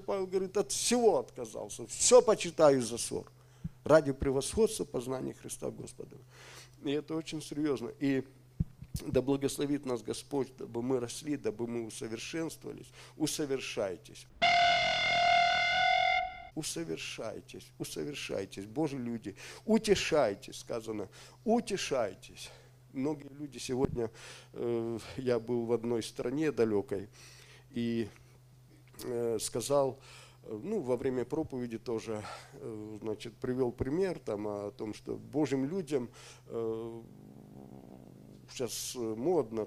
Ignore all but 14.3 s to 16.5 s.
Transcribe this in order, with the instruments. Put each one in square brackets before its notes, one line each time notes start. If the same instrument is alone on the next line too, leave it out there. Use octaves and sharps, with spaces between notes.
[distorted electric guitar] F5 F#5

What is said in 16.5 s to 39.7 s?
усовершайтесь, усовершайтесь. Божьи люди, утешайтесь, сказано, утешайтесь многие люди сегодня, э, я был в одной стране далекой и э, сказал, э, ну, во время проповеди тоже, значит, привел пример там о том, что Божьим людям сейчас э, модно,